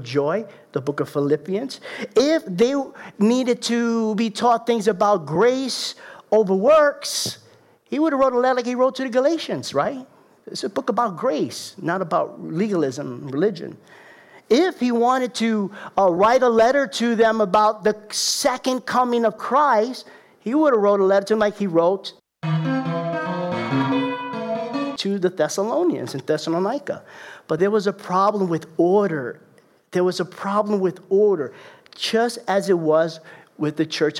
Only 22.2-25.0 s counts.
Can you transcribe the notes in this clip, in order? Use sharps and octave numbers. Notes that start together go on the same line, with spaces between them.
D#3
C4
E3
D#4
F3
A2
C3
B4
A3
A#3
C#4